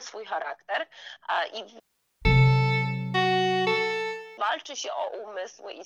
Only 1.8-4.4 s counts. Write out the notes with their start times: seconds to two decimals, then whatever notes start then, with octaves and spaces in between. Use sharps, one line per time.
2.25 C3 F#3 A4
3.14 F#4
3.67 A4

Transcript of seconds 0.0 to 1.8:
swój charakter i